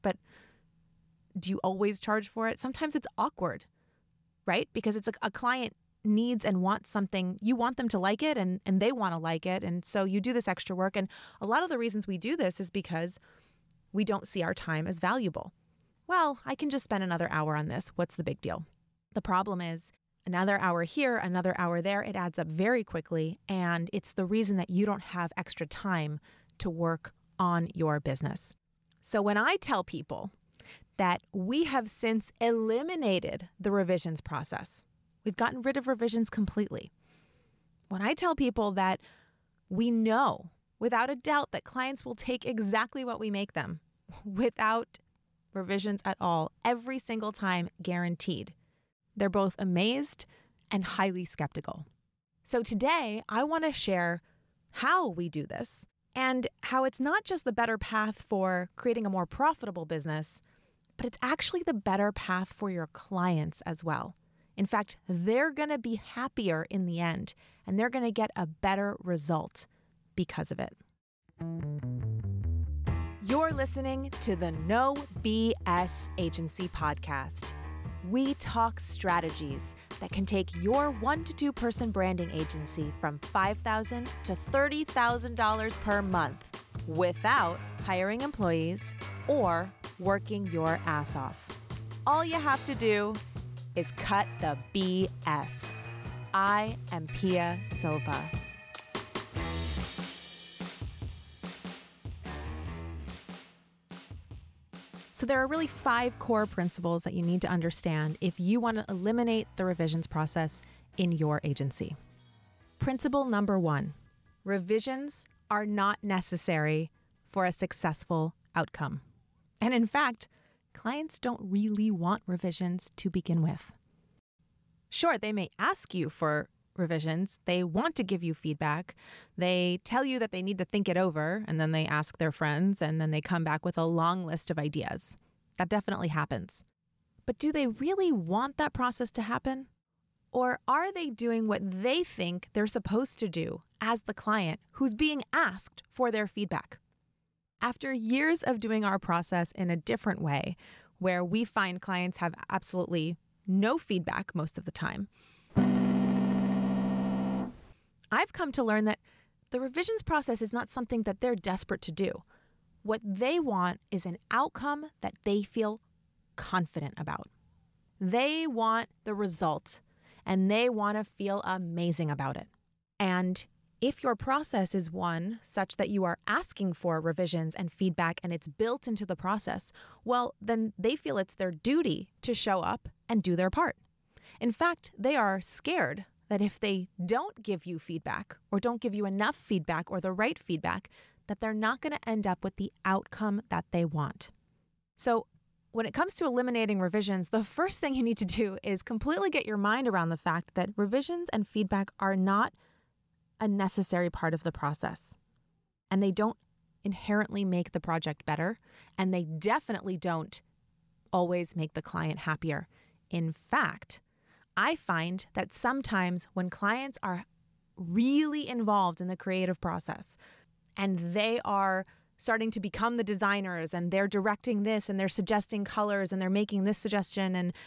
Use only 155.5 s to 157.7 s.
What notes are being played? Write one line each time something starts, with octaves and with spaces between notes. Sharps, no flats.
C3 G3 B3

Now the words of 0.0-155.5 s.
But do you always charge for it? Sometimes it's awkward, right? Because it's a, a client needs and wants something you want them to like it and and they want to like it and so you do this extra work and a lot of the reasons we do this is because we don't see our time as valuable well i can just spend another hour on this what's the big deal the problem is another hour here, another hour there, it adds up very quickly. And it's the reason that you don't have extra time to work on your business. So when I tell people that we have since eliminated the revisions process, we've gotten rid of revisions completely. When I tell people that we know without a doubt that clients will take exactly what we make them without revisions at all, every single time, guaranteed they're both amazed and highly skeptical. So today, I want to share how we do this and how it's not just the better path for creating a more profitable business, but it's actually the better path for your clients as well. In fact, they're going to be happier in the end and they're going to get a better result because of it. You're listening to the No BS Agency Podcast we talk strategies that can take your one to two person branding agency from 5,000 to $30,000 per month without hiring employees or working your ass off. All you have to do is cut the BS. I am Pia Silva. So, there are really five core principles that you need to understand if you want to eliminate the revisions process in your agency. Principle number one revisions are not necessary for a successful outcome. And in fact, clients don't really want revisions to begin with. Sure, they may ask you for revisions. They want to give you feedback. They tell you that they need to think it over, and then they ask their friends, and then they come back with a long list of ideas. That definitely happens. But do they really want that process to happen? Or are they doing what they think they're supposed to do as the client who's being asked for their feedback? After years of doing our process in a different way, where we find clients have absolutely no feedback most of the time,